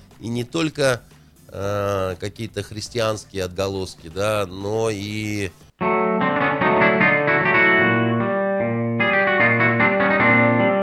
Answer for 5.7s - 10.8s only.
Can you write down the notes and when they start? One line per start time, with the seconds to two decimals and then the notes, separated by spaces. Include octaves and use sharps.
5.81 F#3 A3
6.21 D3 C4
6.36 D4
6.41 B3 C#4
6.61 F#3 C#4 D#4
6.65 A3
6.76 D#4
6.81 D4 E4
7.00 D3 D#4 F4
7.27 E4 F#4
7.41 F#3 A3 G4
7.54 E4 F#4
7.80 A#2
8.20 G3
8.60 A#2
9.00 G3 G#4
9.13 G4
9.27 F#4
9.40 A#2 D#4 F4
9.60 E4 F#4
9.80 G3 C4 D4
10.00 B3 C#4
10.10 D#4
10.19 A#2 C4 D4
10.60 G3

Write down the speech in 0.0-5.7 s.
и не только э, какие-то христианские отголоски, да, но и